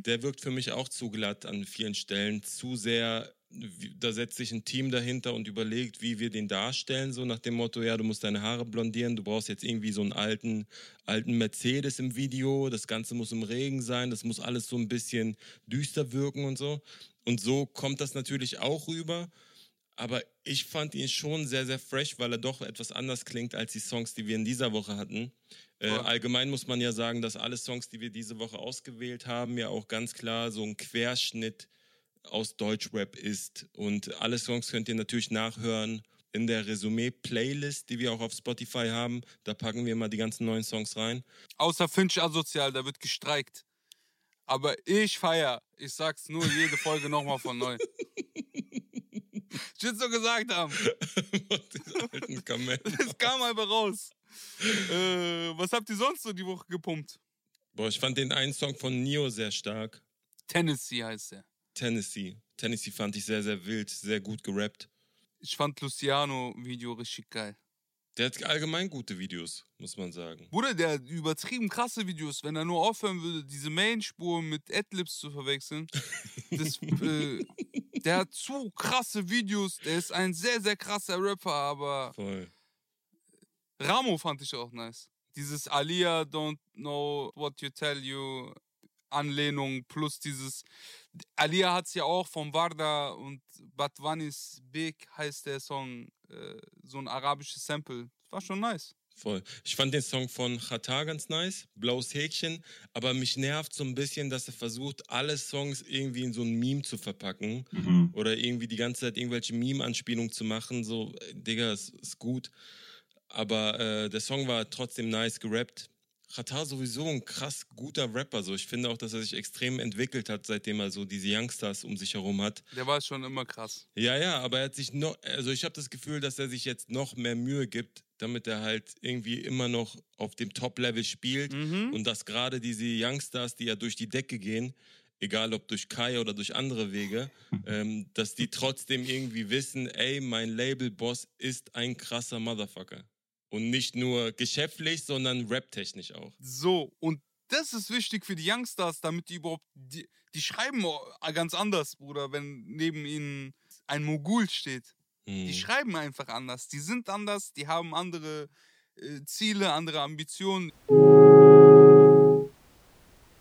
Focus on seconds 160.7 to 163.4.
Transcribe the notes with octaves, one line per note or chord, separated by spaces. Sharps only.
C3 D#3 F#3 G#4